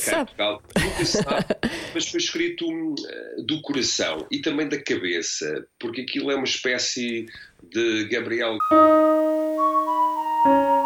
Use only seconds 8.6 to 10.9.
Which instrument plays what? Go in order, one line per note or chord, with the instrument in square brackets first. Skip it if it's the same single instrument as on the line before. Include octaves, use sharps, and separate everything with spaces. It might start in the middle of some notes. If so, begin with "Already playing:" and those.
Already playing: [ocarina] D#6
[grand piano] D#4
[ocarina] C#6
B5
A#5
[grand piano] C#4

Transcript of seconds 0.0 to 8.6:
se cá em sabe. Nunca se sabe, mas foi escrito hum, do coração e também da cabeça, porque aquilo é uma espécie de Gabriel